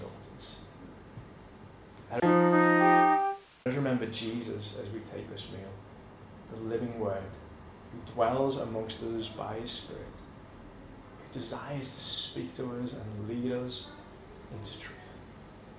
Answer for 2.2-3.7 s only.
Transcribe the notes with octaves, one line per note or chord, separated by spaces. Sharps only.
F3 D#4
D#4
G4